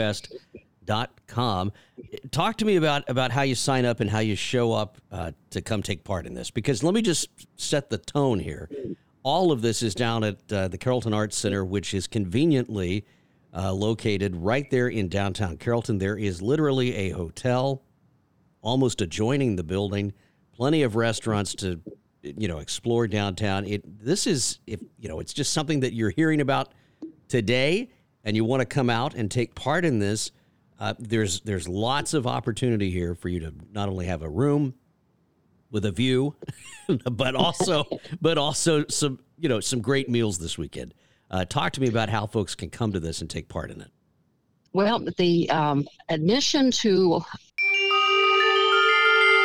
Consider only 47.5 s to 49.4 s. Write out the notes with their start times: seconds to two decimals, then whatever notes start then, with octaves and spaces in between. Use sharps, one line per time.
47.58 G4 D7
47.74 F7
47.91 D#6
48.07 A4 D#6
48.24 D#6
48.40 A6
48.56 G7
48.72 F6
48.89 C7
49.05 G4 F6
49.21 C7